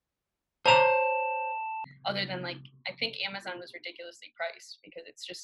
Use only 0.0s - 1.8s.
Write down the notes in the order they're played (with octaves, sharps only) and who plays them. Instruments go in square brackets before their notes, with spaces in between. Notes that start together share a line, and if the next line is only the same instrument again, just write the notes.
[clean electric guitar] C5 C#5 A#5 [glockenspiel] A5 E7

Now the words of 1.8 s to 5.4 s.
Other than like I think Amazon was ridiculously priced because it's just